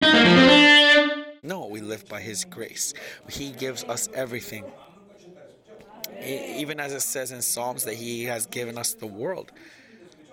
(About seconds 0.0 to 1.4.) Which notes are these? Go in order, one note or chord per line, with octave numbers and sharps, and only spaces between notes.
D#4
A#3
F3
C4
D4